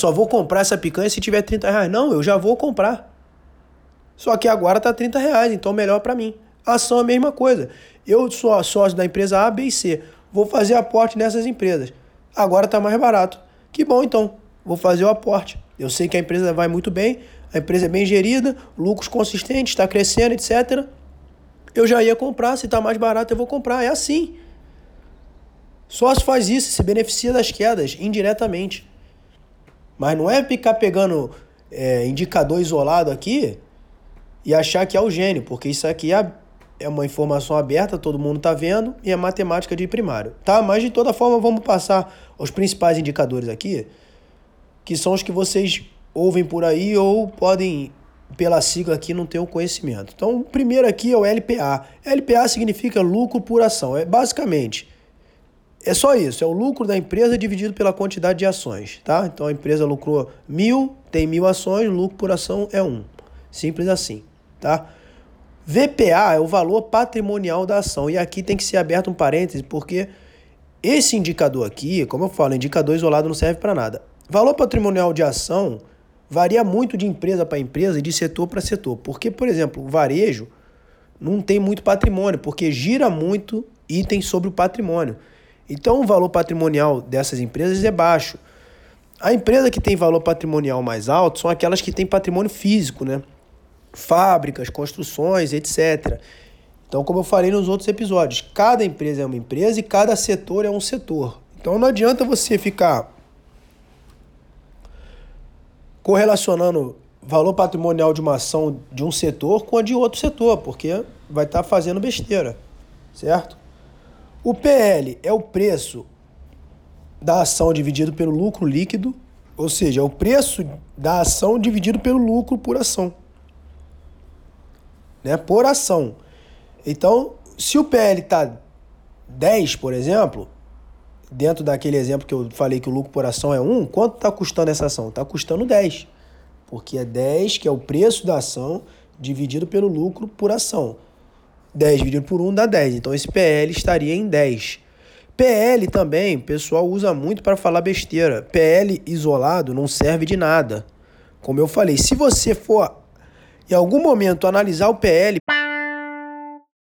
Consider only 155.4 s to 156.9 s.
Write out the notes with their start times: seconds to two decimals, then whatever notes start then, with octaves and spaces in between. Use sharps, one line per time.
155.48 D4